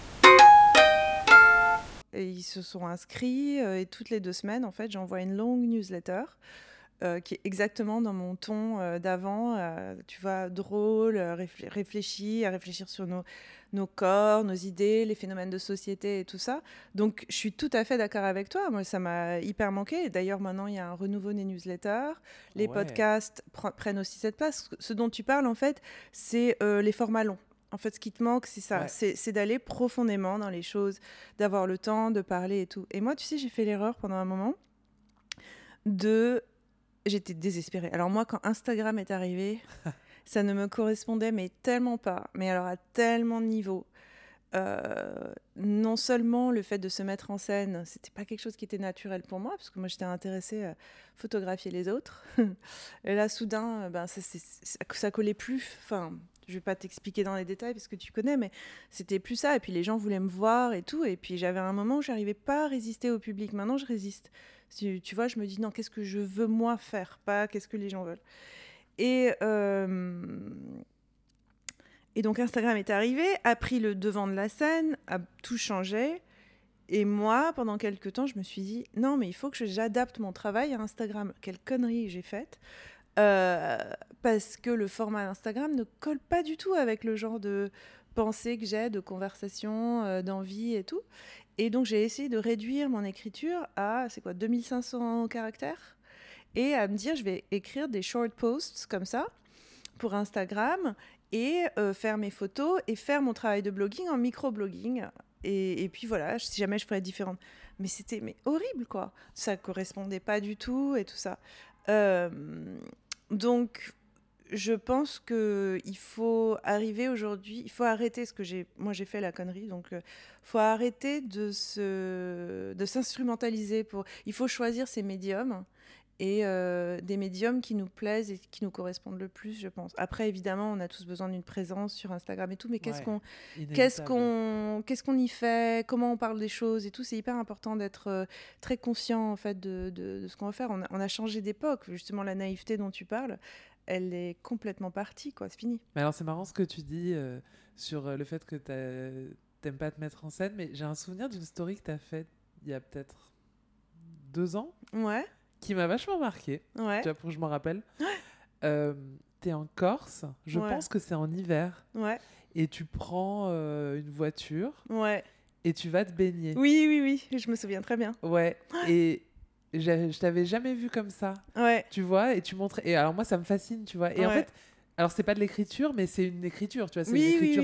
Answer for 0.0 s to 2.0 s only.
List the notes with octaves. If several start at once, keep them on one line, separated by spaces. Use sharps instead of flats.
F#4 C5 D#6
G#5
D#5 G5
A4 F5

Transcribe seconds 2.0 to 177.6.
Et ils se sont inscrits euh, et toutes les deux semaines, en fait, j'envoie une longue newsletter. Euh, qui est exactement dans mon ton euh, d'avant, euh, tu vois, drôle, réfl- réfléchi, à réfléchir sur nos, nos corps, nos idées, les phénomènes de société et tout ça. Donc, je suis tout à fait d'accord avec toi. Moi, ça m'a hyper manqué. D'ailleurs, maintenant, il y a un renouveau des newsletters. Les Ouais. podcasts pre- prennent aussi cette place. Ce dont tu parles, en fait, c'est les formats longs. En fait, ce qui te manque, c'est ça. Ouais. C'est d'aller profondément dans les choses, d'avoir le temps de parler et tout. Et moi, tu sais, j'ai fait l'erreur pendant un moment de... J'étais désespérée. Alors moi, quand Instagram est arrivé, ça ne me correspondait mais tellement pas. Mais alors à tellement de niveaux. Euh, non seulement le fait de se mettre en scène, c'était pas quelque chose qui était naturel pour moi, parce que moi j'étais intéressée à photographier les autres. Et là, soudain, euh, ben, ça, ça collait plus. Enfin, je vais pas t'expliquer dans les détails parce que tu connais, mais c'était plus ça. Et puis les gens voulaient me voir et tout. Et puis j'avais un moment où j'arrivais pas à résister au public. Maintenant, je résiste. Tu, vois, je me dis non, qu'est-ce que je veux moi faire, pas qu'est-ce que les gens veulent. Et euh, et donc Instagram est arrivé, a pris le devant de la scène, a tout changé. Et moi, pendant quelques temps, je me suis dit, non, mais il faut que j'adapte mon travail à Instagram. Quelle connerie j'ai faite. Euh, parce que le format Instagram ne colle pas du tout avec le genre de pensée que j'ai, de conversation, euh, d'envie et tout. Et donc j'ai essayé de réduire mon écriture à, c'est quoi, 2500 caractères Et à me dire, je vais écrire des short posts comme ça pour Instagram et euh, faire mes photos et faire mon travail de blogging en micro-blogging. Et, puis voilà, si jamais je ferais différente. Mais c'était mais horrible, quoi. Ça correspondait pas du tout et tout ça. Euh, donc, je pense que il faut arriver aujourd'hui, il faut arrêter ce que j'ai. Moi, j'ai fait la connerie, donc il faut arrêter de se, de s'instrumentaliser pour. Il faut choisir ses médiums et euh, des médiums qui nous plaisent et qui nous correspondent le plus, je pense. Après, évidemment, on a tous besoin d'une présence sur Instagram et tout, mais qu'est-ce Ouais, qu'on qu'est-ce qu'on qu'est-ce qu'on y fait Comment on parle des choses et tout C'est hyper important d'être euh, très conscient en fait de, de- de ce qu'on va faire. On a, on a changé d'époque, justement la naïveté dont tu parles, elle est complètement partie, quoi. C'est fini. Mais alors, c'est marrant ce que tu dis euh, sur euh, le fait que t'aimes pas te mettre en scène, mais j'ai un souvenir d'une story que t'as faite il y a peut-être deux ans Ouais, qui m'a vachement marqué, ouais. tu vois, pour que je m'en rappelle. Euh, t'es en Corse, je Ouais. pense que c'est en hiver, Ouais, et tu prends euh, une voiture ouais. et tu vas te baigner. Oui, oui, oui, je me souviens très bien. Ouais, et j'ai- je t'avais jamais vu comme ça, Ouais, tu vois, et tu montrais. Et alors moi, ça me fascine, tu vois. Et en fait, alors c'est pas de l'écriture, mais c'est une écriture, tu vois, c'est oui, une écriture